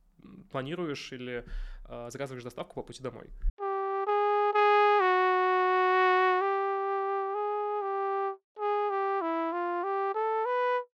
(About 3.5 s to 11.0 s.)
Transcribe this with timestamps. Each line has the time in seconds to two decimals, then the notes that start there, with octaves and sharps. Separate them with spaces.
3.60 G4
4.07 G#4
4.54 G#4
5.01 F#4
6.42 G4
7.35 G#4
7.82 G4
8.59 G#4
8.90 G4
9.22 E4
9.52 F4
9.84 G4
10.15 A4
10.46 B4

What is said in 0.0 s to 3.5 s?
планируешь или э, заказываешь доставку по пути домой.